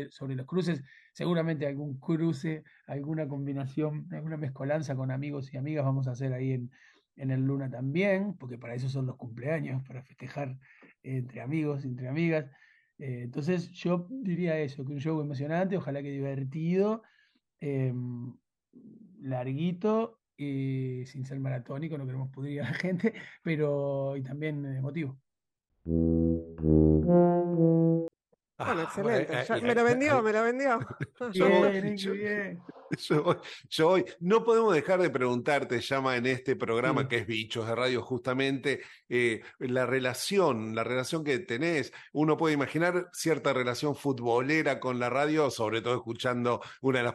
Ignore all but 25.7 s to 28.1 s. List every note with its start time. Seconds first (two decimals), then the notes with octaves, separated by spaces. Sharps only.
25.87 E2
26.60 D#2
27.05 F3
27.55 E3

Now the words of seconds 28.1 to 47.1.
Bueno, excelente. me lo vendió, me lo vendió. Yo, hoy, no podemos dejar de preguntarte, llama en este programa que es Bichos de Radio, justamente eh, la relación, la relación que tenés. Uno puede imaginar cierta relación futbolera con la radio, sobre todo escuchando una de las